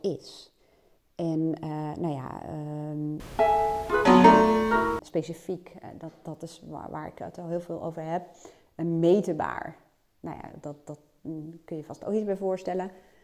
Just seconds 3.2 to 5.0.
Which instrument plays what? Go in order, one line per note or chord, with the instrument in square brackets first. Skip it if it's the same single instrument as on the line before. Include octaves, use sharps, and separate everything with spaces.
[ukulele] A4 E5 G#5
F4 G#4 B4
[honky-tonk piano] F#3 B3 [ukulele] F4 A5
[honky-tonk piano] A3 [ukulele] F4 D5 A#5
[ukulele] E4 F#4 A#4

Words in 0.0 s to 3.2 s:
is. En uh, nou ja, um,